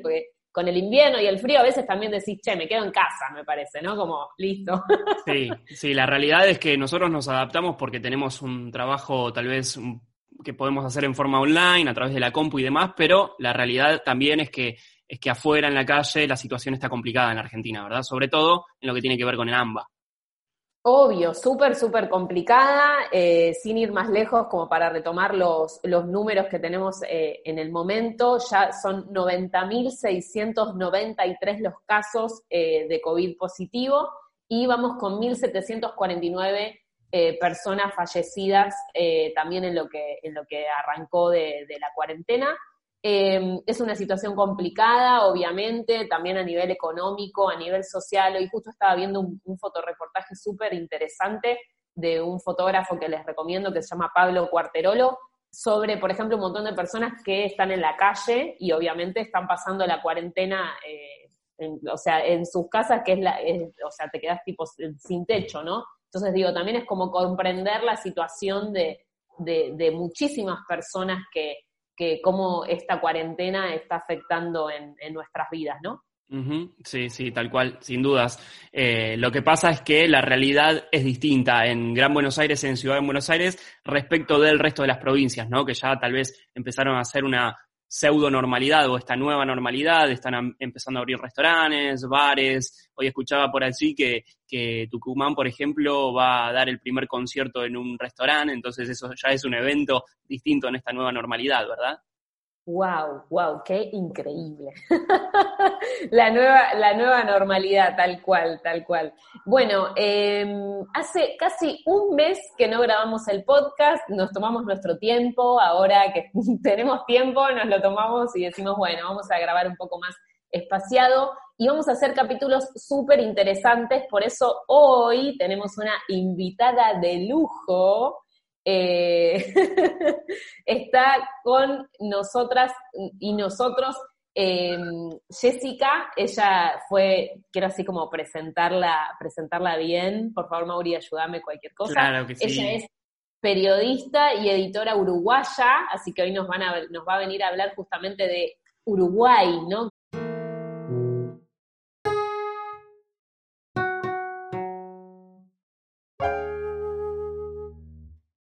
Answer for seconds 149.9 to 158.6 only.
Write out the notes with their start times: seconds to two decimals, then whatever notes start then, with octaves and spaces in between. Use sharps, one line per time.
150.13 E3 A3 A#3
150.89 B2
152.05 G#4
153.76 F#4
154.03 F#4
154.52 F#3
156.20 D#2 G#4 C#5 F5 G5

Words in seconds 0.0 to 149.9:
Porque con el invierno y el frío a veces también decís, che, me quedo en casa, me parece, ¿no? Como, listo. Sí, sí, la realidad es que nosotros nos adaptamos porque tenemos un trabajo tal vez que podemos hacer en forma online, a través de la compu y demás, pero la realidad también es que es que afuera en la calle la situación está complicada en Argentina, ¿verdad? Sobre todo en lo que tiene que ver con el AMBA. Obvio, súper, súper complicada, eh, sin ir más lejos como para retomar los, los números que tenemos eh, en el momento, ya son 90.693 los casos eh, de COVID positivo y vamos con 1.749 personas fallecidas también en lo, que, en lo que arrancó de la cuarentena. Em, es una situación complicada, obviamente, también a nivel económico, a nivel social. Hoy justo estaba viendo un, fotoreportaje súper interesante de un fotógrafo que les recomiendo que se llama Pablo Cuarterolo, sobre, por ejemplo, un montón de personas que están en la calle y obviamente están pasando la cuarentena, eh, o sea, en sus casas, que es la, o sea, te quedas tipo sin techo, ¿no? Entonces digo, también es como comprender la situación de, de muchísimas personas que, que cómo esta cuarentena está afectando en, nuestras vidas, ¿no? Sí, sí, tal cual, sin dudas. Eh, lo que pasa es que la realidad es distinta en Gran Buenos Aires, en Ciudad de Buenos Aires, respecto del resto de las provincias, ¿no? Que ya tal vez empezaron a hacer una pseudo normalidad o esta nueva normalidad, están empezando a abrir restaurantes, bares. Hoy escuchaba por allí que, que Tucumán, por ejemplo, va a dar el primer concierto en un restaurante, entonces eso ya es un evento distinto en esta nueva normalidad, ¿verdad? Wow, wow, qué increíble. la, nueva, la nueva normalidad, tal cual, tal cual. Bueno, em, hace casi un mes que no grabamos el podcast, nos tomamos nuestro tiempo, ahora que tenemos tiempo, nos lo tomamos y decimos, bueno, vamos a grabar un poco más espaciado y vamos a hacer capítulos súper interesantes, por eso hoy tenemos una invitada de lujo eh, está con nosotras y nosotros. Em, Jessica, ella fue, quiero así como presentarla, presentarla bien. Por favor, Mauri, ayúdame cualquier cosa. Claro que sí. Ella es periodista y editora uruguaya, así que hoy nos, van a, nos va a venir a hablar justamente de Uruguay, ¿no?